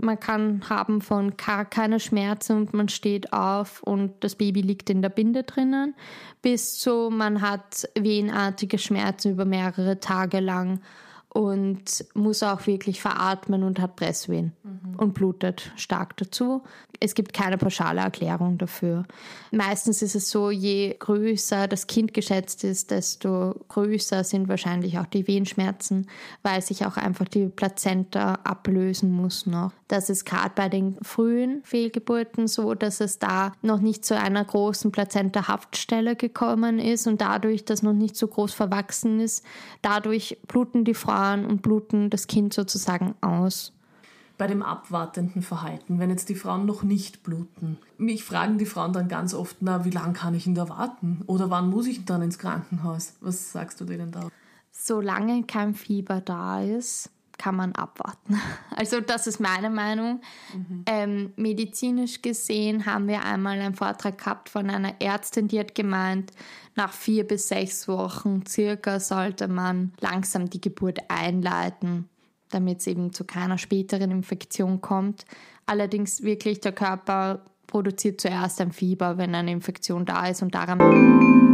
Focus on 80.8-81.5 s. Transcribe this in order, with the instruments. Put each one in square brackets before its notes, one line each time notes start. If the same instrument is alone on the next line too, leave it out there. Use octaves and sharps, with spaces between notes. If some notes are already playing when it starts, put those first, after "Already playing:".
Already playing: [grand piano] E3 G3 D4 A4 C5 [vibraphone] A3
[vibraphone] C4
B3
B3